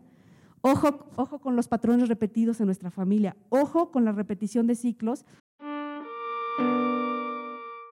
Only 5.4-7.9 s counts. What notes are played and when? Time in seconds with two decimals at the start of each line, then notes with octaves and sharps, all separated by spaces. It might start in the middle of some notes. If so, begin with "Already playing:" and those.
5.62 D4
6.08 A#4 D6
6.58 B3 D4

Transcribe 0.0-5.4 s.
Ojo, ojo con los patrones repetidos en nuestra familia, ojo con la repetición de ciclos,